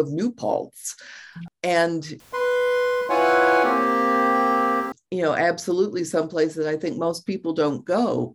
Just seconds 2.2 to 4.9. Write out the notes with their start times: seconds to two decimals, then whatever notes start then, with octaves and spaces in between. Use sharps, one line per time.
2.33 B4 C6
3.10 E4 F4 B4 C#5 F#5 G#5
3.64 A#3 C4 G4